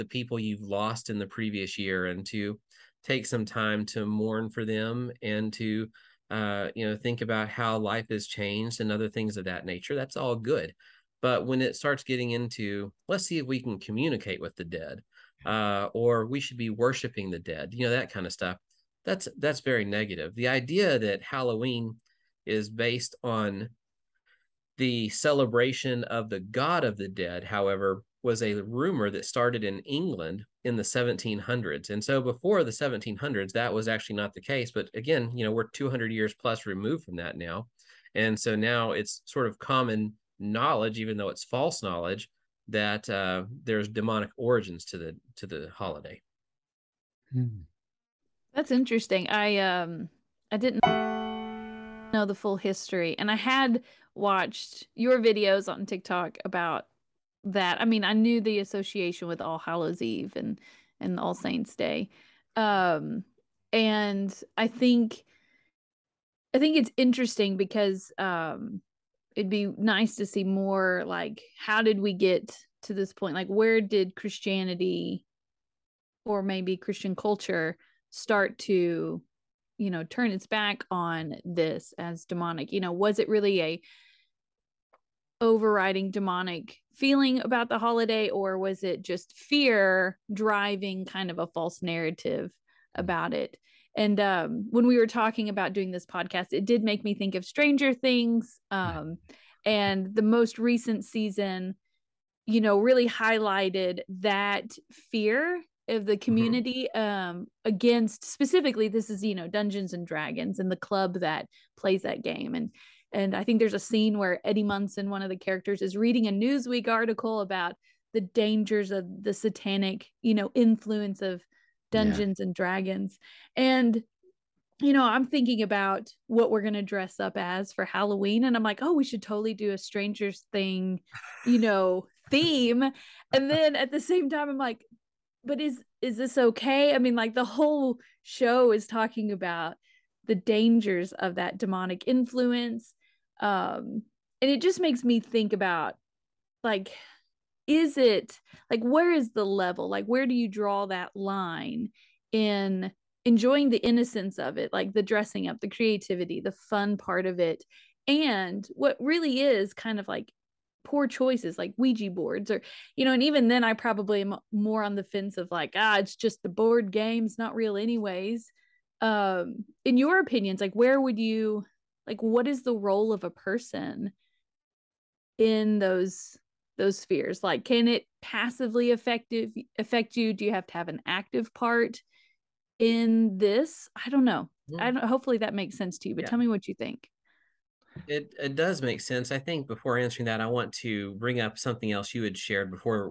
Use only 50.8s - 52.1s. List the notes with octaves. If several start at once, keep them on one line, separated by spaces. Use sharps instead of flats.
A3 G4 E5 F#5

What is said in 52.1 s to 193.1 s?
know the full history, and I had watched your videos on TikTok about that. I mean, I knew the association with All Hallows Eve and and All Saints Day. Um and I think I think it's interesting because um it'd be nice to see more like how did we get to this point? Like where did Christianity or maybe Christian culture start to you know turn its back on this as demonic? You know, was it really a overriding demonic feeling about the holiday or was it just fear driving kind of a false narrative about it and um, when we were talking about doing this podcast it did make me think of stranger things um, and the most recent season you know really highlighted that fear of the mm-hmm. community mm-hmm. um, against specifically this is you know dungeons and dragons and the club that plays that game and and I think there's a scene where Eddie Munson, one of the characters, is reading a Newsweek article about the dangers of the satanic, you know, influence of Dungeons yeah. and Dragons. And you know, I'm thinking about what we're going to dress up as for Halloween. And I'm like, oh, we should totally do a Stranger's Thing, you know, theme. And then at the same time, I'm like, but is is this okay? I mean, like the whole show is talking about the dangers of that demonic influence um and it just makes me think about like is it like where is the level? Like where do you draw that line in enjoying the innocence of it like the dressing up the creativity the fun part of it? And what really is kind of like poor choices like ouija boards or you know and even then i probably am more on the fence of like ah it's just the board games not real anyways. Um in your opinions like where would you like what is the role of a person in those those spheres? Like can it passively effective affect you? Do you have to have an active part in this? I don't know. Mm. i don't hopefully that makes sense to you but yeah. tell me what you think. It it does make sense. I think before answering that i want to bring up something else you had shared before